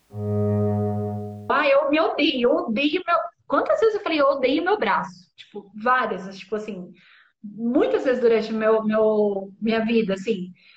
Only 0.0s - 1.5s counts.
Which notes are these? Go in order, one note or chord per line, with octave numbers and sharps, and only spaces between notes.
G#2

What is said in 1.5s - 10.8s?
ah, eu me odeio, eu odeio meu. Quantas vezes eu falei, eu odeio meu braço? Tipo, várias, tipo assim, muitas vezes durante meu, meu, minha vida, assim.